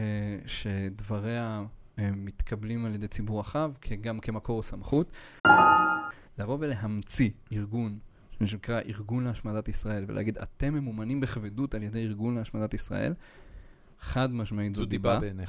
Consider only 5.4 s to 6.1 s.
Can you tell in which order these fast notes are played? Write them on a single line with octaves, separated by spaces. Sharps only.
F6 G#5 A5 D#6